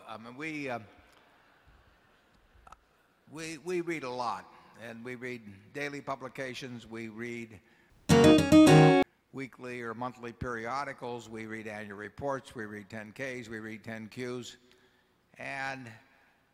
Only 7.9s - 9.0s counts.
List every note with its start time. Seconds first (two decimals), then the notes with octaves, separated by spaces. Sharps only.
8.09 C#3 F#3 A#3 C#4 F#4
8.24 D#4
8.38 C#4
8.52 D#4
8.66 G#2 D#3 G#3 C#4 F#4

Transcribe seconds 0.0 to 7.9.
I mean, we uh, We read a lot and we read daily publications, we read